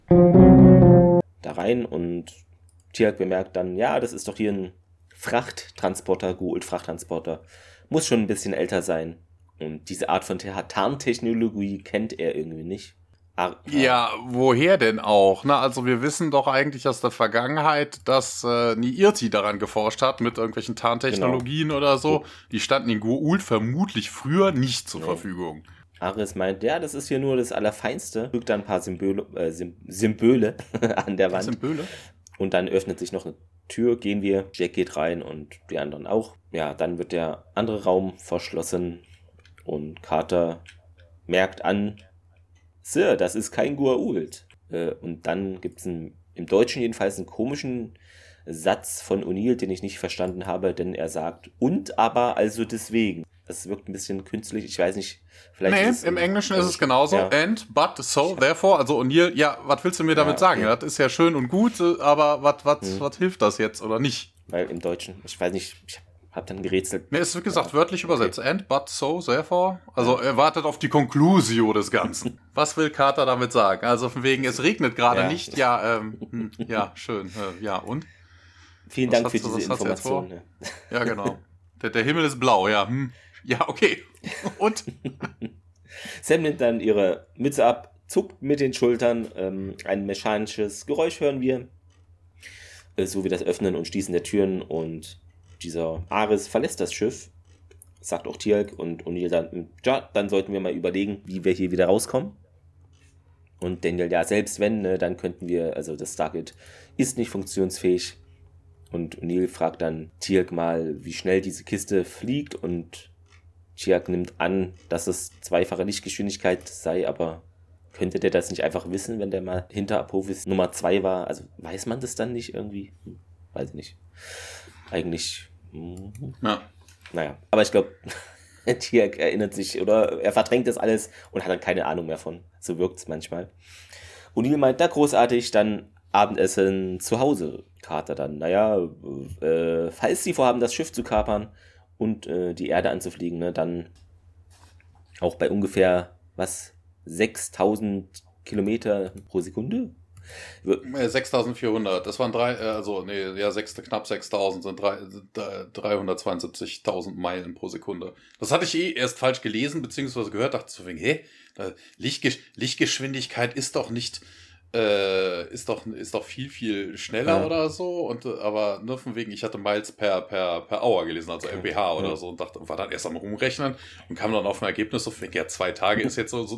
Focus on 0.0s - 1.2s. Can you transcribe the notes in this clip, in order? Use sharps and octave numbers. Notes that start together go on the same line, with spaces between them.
F3
C2 C3 F#3
F#3
F3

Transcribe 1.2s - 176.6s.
da rein und Tialk bemerkt dann, ja, das ist doch hier ein Frachttransporter, Gould Frachttransporter. Muss schon ein bisschen älter sein. Und diese Art von Tarntechnologie kennt er irgendwie nicht. Ar ja, woher denn auch? Na, also wir wissen doch eigentlich aus der Vergangenheit, dass äh, Niirti daran geforscht hat mit irgendwelchen Tarntechnologien genau. oder so. Die standen in Goa'uld vermutlich früher nicht zur nee. Verfügung. Aris meint, ja, das ist hier nur das Allerfeinste. Drückt da ein paar Symbole, äh, Symbole an der Wand. Symbole? Und dann öffnet sich noch eine Tür, gehen wir, Jack geht rein und die anderen auch. Ja, dann wird der andere Raum verschlossen und Carter merkt an, Sir, das ist kein Gua'uld. Äh, und dann gibt es im Deutschen jedenfalls einen komischen Satz von O'Neill, den ich nicht verstanden habe, denn er sagt, und aber also deswegen. Das wirkt ein bisschen künstlich, ich weiß nicht. Vielleicht nee, im, im Englischen ist es genauso. Ja. And, but, so, therefore. Also O'Neill, ja, was willst du mir damit ja, sagen? Das ist ja schön und gut, aber was hm. hilft das jetzt oder nicht? Weil im Deutschen, ich weiß nicht, ich hab dann gerätselt. Nee, es wird gesagt, ja. wörtlich okay. übersetzt. And, but, so, therefore. Also er wartet auf die Conclusio des Ganzen. Was will Carter damit sagen? Also von wegen, es regnet gerade nicht. Ja, ähm, hm, ja, schön. Äh, ja, und? Vielen was Dank für diese Information. Ja. ja, genau. Der, der Himmel ist blau, ja. Hm. Ja, okay. Und? Sam nimmt dann ihre Mütze ab, zuckt mit den Schultern. Ähm, ein mechanisches Geräusch hören wir. Äh, so wie das Öffnen und Schließen der Türen und dieser Ares verlässt das Schiff, sagt auch Tialk und O'Neill dann, ja, dann sollten wir mal überlegen, wie wir hier wieder rauskommen. Und Daniel, ja, selbst wenn, ne, dann könnten wir, also das Stargate ist nicht funktionsfähig. Und O'Neill fragt dann Tialk mal, wie schnell diese Kiste fliegt und Tialk nimmt an, dass es zweifache Lichtgeschwindigkeit sei, aber könnte der das nicht einfach wissen, wenn der mal hinter Apophis Nummer 2 war? Also weiß man das dann nicht irgendwie? Hm, weiß ich nicht. Eigentlich ja. Naja, aber ich glaube, Tiak erinnert sich oder er verdrängt das alles und hat dann keine Ahnung mehr von. So wirkt es manchmal. O'Neill meint, da großartig, dann Abendessen zu Hause. Carter dann, naja, äh, falls sie vorhaben, das Schiff zu kapern und äh, die Erde anzufliegen, ne, dann auch bei ungefähr, was, 6000 Kilometer pro Sekunde? 6400, das waren drei, äh, also nee, ja, sechs, knapp 6000 sind 372.000 Meilen pro Sekunde. Das hatte ich eh erst falsch gelesen, beziehungsweise gehört, dachte so, hä? Lichtgesch Lichtgeschwindigkeit ist doch nicht äh, ist doch ist doch viel viel schneller ja. oder so und äh, aber nur von wegen ich hatte Miles per per per Hour gelesen also okay. mph oder ja. so und dachte war dann erst am rumrechnen und kam dann auf ein Ergebnis so von ja zwei Tage ist jetzt so, so